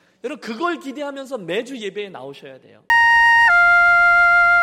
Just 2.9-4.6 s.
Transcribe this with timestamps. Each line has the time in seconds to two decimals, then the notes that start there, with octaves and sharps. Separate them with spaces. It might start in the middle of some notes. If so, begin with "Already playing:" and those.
Already playing: A#5
3.49 F5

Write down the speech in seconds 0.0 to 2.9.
여러분 그걸 기대하면서 매주 예배에 나오셔야 돼요.